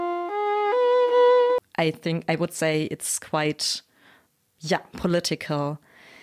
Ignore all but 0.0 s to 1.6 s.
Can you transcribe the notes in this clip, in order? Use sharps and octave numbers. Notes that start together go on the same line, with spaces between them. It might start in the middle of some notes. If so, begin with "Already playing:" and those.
Already playing: F4
G#4
B4
B4